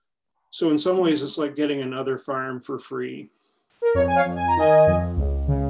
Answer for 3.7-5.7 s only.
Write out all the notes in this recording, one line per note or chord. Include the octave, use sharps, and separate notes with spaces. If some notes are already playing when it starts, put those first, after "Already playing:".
A#4
F2 C#5
G#5
C#5 F5
F2
G#5
A#5
D#3 D#5 G#5
F2
C#2
C#3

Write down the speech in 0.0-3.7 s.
So in some ways, it's like getting another farm for free.